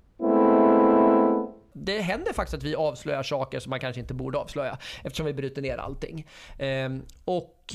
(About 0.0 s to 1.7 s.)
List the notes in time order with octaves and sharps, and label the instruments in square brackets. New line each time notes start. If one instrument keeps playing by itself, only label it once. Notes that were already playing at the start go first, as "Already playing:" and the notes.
[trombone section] G#3 A3 B3 C4 E4